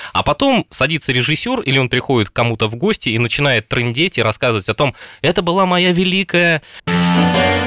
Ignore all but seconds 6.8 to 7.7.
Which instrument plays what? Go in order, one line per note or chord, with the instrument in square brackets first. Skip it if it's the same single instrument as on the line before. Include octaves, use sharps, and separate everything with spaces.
[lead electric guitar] F2 [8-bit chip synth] A4
[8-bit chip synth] B3 D4
[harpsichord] F#2 [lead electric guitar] A#3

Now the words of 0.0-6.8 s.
А потом садится режиссер или он приходит к кому-то в гости и начинает трындеть и рассказывать о том, это была моя великая